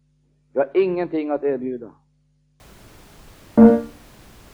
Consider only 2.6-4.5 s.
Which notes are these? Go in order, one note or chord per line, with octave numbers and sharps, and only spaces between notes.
A#3 D4